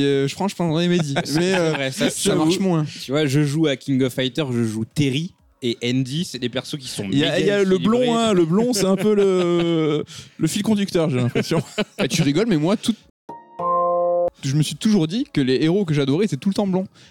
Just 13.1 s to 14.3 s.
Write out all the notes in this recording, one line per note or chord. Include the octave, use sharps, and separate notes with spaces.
A#5
F3 A#4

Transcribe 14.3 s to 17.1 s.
je me suis toujours dit que les héros que j'adorais étaient tout le temps blonds.